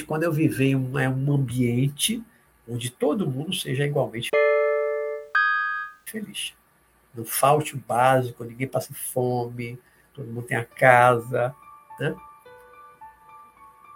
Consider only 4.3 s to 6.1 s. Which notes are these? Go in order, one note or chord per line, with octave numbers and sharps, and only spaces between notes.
A4 D5 C7
D#6 G6 G#6